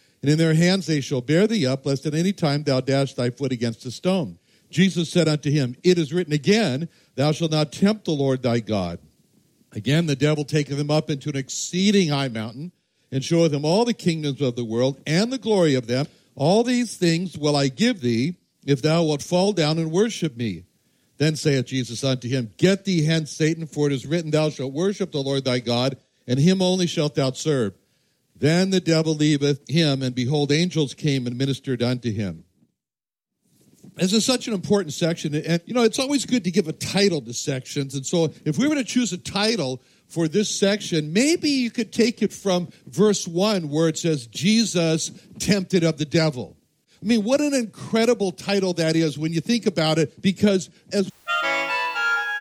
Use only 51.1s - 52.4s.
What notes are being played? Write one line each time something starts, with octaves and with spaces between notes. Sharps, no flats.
D#5 F5
E3 C#4
B4 A5
A#4 G#5 F6
G#5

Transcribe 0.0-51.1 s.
and in their hands they shall bear thee up, lest at any time thou dash thy foot against a stone. Jesus said unto him, It is written again, Thou shalt not tempt the Lord thy God. Again, the devil taketh him up into an exceeding high mountain, and showeth him all the kingdoms of the world and the glory of them. All these things will I give thee, if thou wilt fall down and worship me. Then saith Jesus unto him, Get thee hence, Satan, for it is written, Thou shalt worship the Lord thy God, and him only shalt thou serve. Then the devil leaveth him, and behold, angels came and ministered unto him. This is such an important section, and you know, it's always good to give a title to sections. And so, if we were to choose a title for this section, maybe you could take it from verse 1, where it says, Jesus tempted of the devil. I mean, what an incredible title that is when you think about it, because as